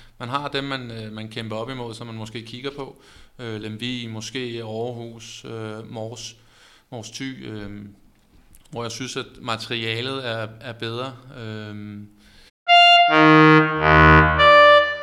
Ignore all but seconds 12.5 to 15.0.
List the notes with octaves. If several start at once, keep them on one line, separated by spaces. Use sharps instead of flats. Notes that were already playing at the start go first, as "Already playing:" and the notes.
F5
D#3
D#2
D5